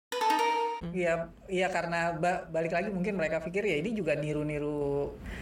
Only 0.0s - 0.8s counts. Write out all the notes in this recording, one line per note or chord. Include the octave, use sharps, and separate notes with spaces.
B4
A4
D#4
A#4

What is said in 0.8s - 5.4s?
Iya, iya karena ba- balik lagi mungkin mereka pikir ya ini juga niru-niru